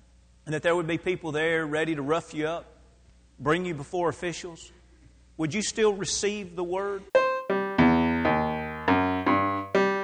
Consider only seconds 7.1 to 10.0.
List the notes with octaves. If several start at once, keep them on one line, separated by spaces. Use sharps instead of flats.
C5
G3
E2
D#2
F#2
G2
G3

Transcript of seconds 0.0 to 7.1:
and that there would be people there ready to rough you up, bring you before officials, would you still receive the word?